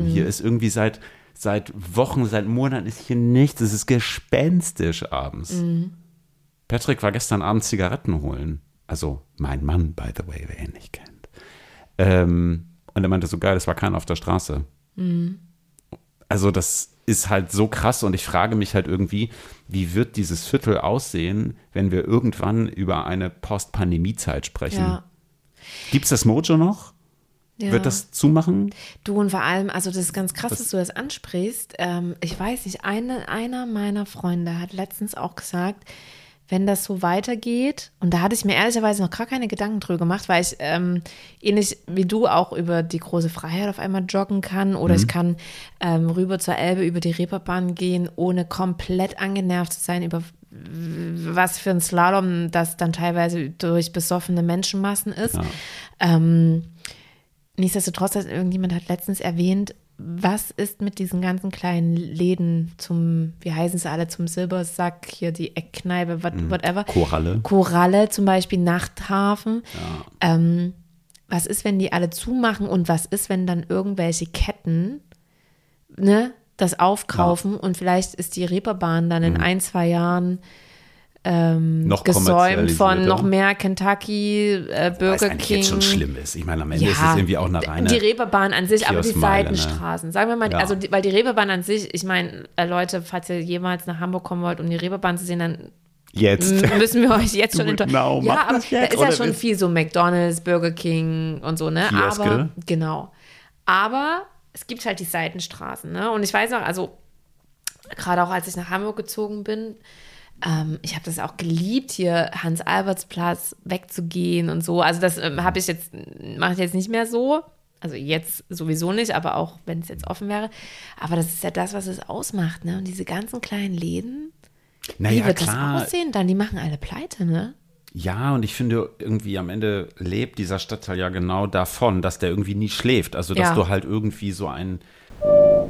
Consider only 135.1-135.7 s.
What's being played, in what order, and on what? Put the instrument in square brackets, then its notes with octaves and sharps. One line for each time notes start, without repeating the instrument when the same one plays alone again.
[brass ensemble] G#1 F#2 F3 D5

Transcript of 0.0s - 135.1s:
Mm. Hier ist irgendwie seit, seit Wochen, seit Monaten ist hier nichts. Es ist gespenstisch abends. Mm. Patrick war gestern Abend Zigaretten holen. Also mein Mann, by the way, wer ihn nicht kennt. Ähm, und er meinte so geil, es war keiner auf der Straße. Mhm. Also das ist halt so krass und ich frage mich halt irgendwie, wie wird dieses Viertel aussehen, wenn wir irgendwann über eine Post-Pandemie-Zeit sprechen? Ja. Gibt es das Mojo noch? Ja. Wird das zumachen? Du und vor allem, also das ist ganz krass, Was? dass du das ansprichst. Ähm, ich weiß nicht, eine, einer meiner Freunde hat letztens auch gesagt, wenn das so weitergeht, und da hatte ich mir ehrlicherweise noch gar keine Gedanken drüber gemacht, weil ich ähm, ähnlich wie du auch über die große Freiheit auf einmal joggen kann oder mhm. ich kann ähm, rüber zur Elbe über die Reeperbahn gehen, ohne komplett angenervt zu sein über was für ein Slalom das dann teilweise durch besoffene Menschenmassen ist. Ja. Ähm, nichtsdestotrotz, irgendjemand hat letztens erwähnt, was ist mit diesen ganzen kleinen Läden zum, wie heißen sie alle, zum Silbersack, hier die Eckkneipe, what, mhm. whatever. Koralle. Koralle zum Beispiel, Nachthafen. Ja. Ähm, was ist, wenn die alle zumachen und was ist, wenn dann irgendwelche Ketten ne, das aufkaufen ja. und vielleicht ist die Reeperbahn dann in mhm. ein, zwei Jahren ähm, noch gesäumt von noch mehr Kentucky, äh, Burger King. jetzt schon schlimm ist. Ich meine, am Ende ja, ist es irgendwie auch eine reine Die Reeperbahn an sich, aber die ne? Seitenstraßen. Ne? Sagen wir mal, ja. also die, weil die Reeperbahn an sich, ich meine, äh, Leute, falls ihr jemals nach Hamburg kommen wollt, um die Reeperbahn zu sehen, dann Jetzt. Müssen wir euch jetzt schon enttäuschen. Genau, ja, aber da ist ja schon viel so McDonalds, Burger King und so, ne? Kioske. Aber, genau. Aber es gibt halt die Seitenstraßen, ne? Und ich weiß auch, also gerade auch als ich nach Hamburg gezogen bin, ähm, ich habe das auch geliebt, hier Hans-Alberts-Platz wegzugehen und so. Also das ähm, habe ich jetzt, mache ich jetzt nicht mehr so. Also jetzt sowieso nicht, aber auch wenn es jetzt offen wäre. Aber das ist ja das, was es ausmacht, ne? Und diese ganzen kleinen Läden, naja, wie wird klar. das aussehen dann? Die machen alle pleite, ne? Ja, und ich finde irgendwie am Ende lebt dieser Stadtteil ja genau davon, dass der irgendwie nie schläft. Also, dass ja. du halt irgendwie so ein